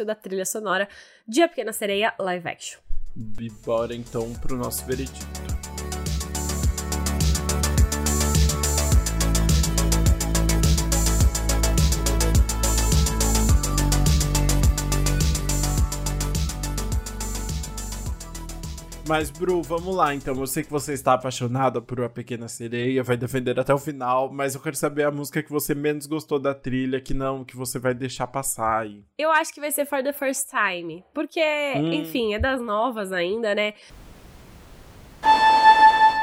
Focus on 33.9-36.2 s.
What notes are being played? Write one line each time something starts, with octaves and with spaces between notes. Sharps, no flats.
A5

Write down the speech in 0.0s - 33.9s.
da trilha sonora de A Pequena Sereia live action. E bora então pro nosso veredito. Mas, Bru, vamos lá então. Eu sei que você está apaixonada por A Pequena Sereia, vai defender até o final, mas eu quero saber a música que você menos gostou da trilha, que não, que você vai deixar passar aí. Eu acho que vai ser For the First Time. Porque, hum. enfim, é das novas ainda, né?